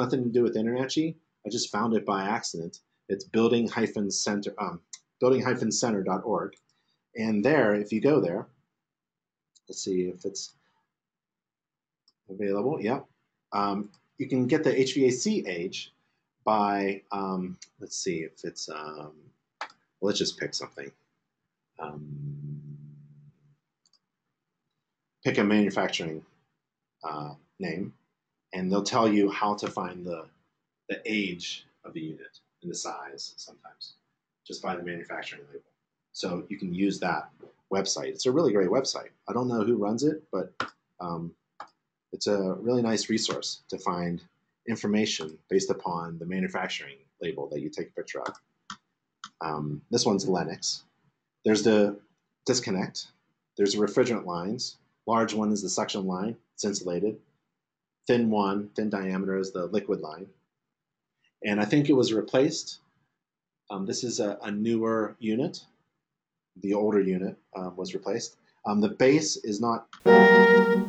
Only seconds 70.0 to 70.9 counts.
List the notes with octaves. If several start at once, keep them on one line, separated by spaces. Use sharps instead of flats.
F#3 G3 A#3 A#4